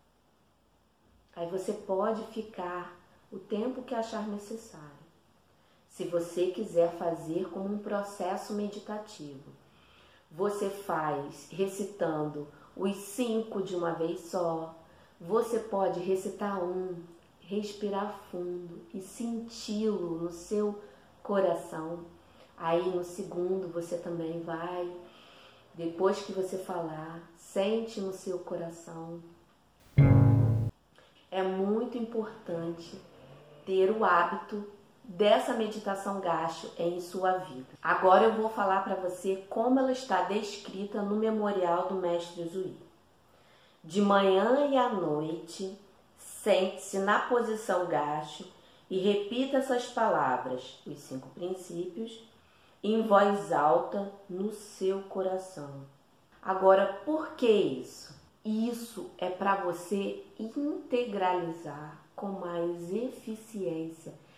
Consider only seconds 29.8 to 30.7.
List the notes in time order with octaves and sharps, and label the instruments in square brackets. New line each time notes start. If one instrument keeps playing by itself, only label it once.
[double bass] F#1 A2 [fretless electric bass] C#3